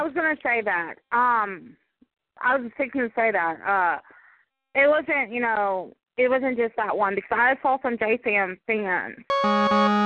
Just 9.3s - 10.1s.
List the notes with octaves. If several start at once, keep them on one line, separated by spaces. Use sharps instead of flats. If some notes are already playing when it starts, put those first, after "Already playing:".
Already playing: C#5
G#3
G#3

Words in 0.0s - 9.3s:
I was gonna say that. Um I was just thinking to say that. Uh it wasn't, you know, it wasn't just that one because I saw some JSAM fans